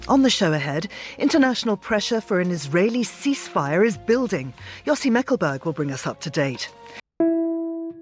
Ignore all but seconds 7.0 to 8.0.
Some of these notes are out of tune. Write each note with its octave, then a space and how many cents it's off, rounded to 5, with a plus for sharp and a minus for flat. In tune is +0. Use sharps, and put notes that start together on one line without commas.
E4 +5